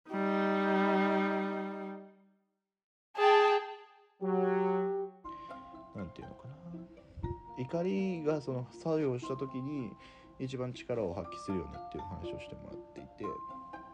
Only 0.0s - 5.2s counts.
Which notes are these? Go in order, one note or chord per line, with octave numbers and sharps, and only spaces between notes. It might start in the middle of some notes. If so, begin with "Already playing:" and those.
G3 D#4
G#4 G5 A5
F#3 G4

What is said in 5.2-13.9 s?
何て言うのかな。怒りがその作用した時に一番力を発揮するよねっていう話をしてもらっていて。